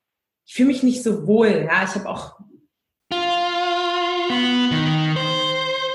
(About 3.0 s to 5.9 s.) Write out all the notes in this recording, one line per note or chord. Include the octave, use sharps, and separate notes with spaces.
F4
B3
D#3
C5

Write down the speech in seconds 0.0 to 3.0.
ich fühle mich nicht so wohl. Ja, ich habe auch